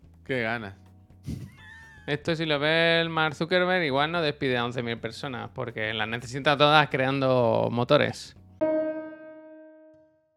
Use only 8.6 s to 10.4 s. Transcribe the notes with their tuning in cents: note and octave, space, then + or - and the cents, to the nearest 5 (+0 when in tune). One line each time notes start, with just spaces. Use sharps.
D#4 +10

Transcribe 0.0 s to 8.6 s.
Qué ganas. Esto si lo ve el Mark Zuckerberg, igual no despide a 11.000 personas, porque las necesita todas creando motores.